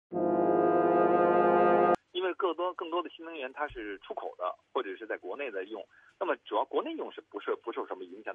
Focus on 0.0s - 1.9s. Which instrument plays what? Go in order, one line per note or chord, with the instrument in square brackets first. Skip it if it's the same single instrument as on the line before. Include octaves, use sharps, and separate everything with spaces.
[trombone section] G#1 G#2 F3 G#3 B3 E4